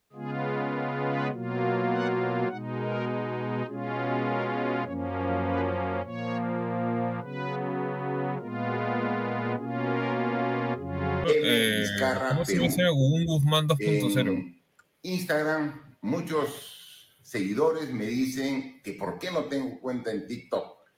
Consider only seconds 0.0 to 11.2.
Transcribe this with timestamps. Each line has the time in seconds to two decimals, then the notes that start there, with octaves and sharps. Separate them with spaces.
0.13 C#3 G#3 B3 F4 G#4
0.72 A#4
1.01 B4
1.30 B2 F#3 A#3 F4
1.89 F#5
2.48 B2 G#3 D#4 F#5
2.78 A#4
3.66 B2 G#3 C#4 F4 G#4
3.95 F#4
4.25 A#4
4.84 F#2 F3 A#3 C#4 C#5
5.14 C#5
5.43 B4
6.02 A#2 F3 A#3 C#5
7.19 C#3 F#3 B3 B4
8.37 A#2 G#3 B3 F4 A#4
8.67 F#4
8.96 G#4
9.27 A#4
9.56 B2 A#3 C#4 F4 G#4
9.85 A#4
10.73 F2 C#3 F#3 C#4 F4 G#4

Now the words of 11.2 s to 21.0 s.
eh, Vizcarra ¿cómo se llama? Un Guzmán 2.0. En Instagram, muchos seguidores me dicen que por qué no tengo cuenta en TikTok.